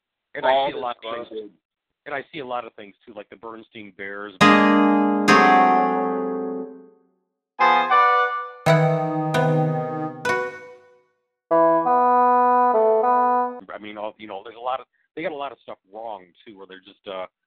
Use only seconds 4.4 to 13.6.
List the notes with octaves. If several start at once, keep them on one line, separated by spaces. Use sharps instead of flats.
G#3 A#3 D4 G#4 D#5
F#3 A3 C4 G4 G#4
F3 B3 G#4 C5 G#5 A5
B4 D5 F#5
D#3 E3 E4 F#5
C3 B3
F#4 B4
E3
B3
A3
B3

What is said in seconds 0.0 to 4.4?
And all I see a lot of things garbage. and I see a lot of things too, like the Bernstein Bears.